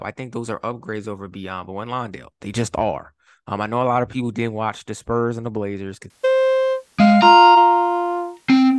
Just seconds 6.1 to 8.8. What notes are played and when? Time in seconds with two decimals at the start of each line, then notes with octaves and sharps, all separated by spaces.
6.24 C5
7.00 G#3 F5
7.22 F4 A#5
7.57 F4
8.50 C4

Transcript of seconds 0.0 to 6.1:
I think those are upgrades over Biyombo and Landale. They just are. Um, I know a lot of people didn't watch the Spurs and the Blazers because